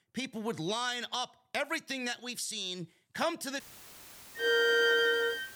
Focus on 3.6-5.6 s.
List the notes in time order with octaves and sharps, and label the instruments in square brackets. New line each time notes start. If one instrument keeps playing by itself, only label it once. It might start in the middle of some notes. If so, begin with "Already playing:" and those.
[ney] A#4 [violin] G6 A#6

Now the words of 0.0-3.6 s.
People would line up everything that we've seen, come to the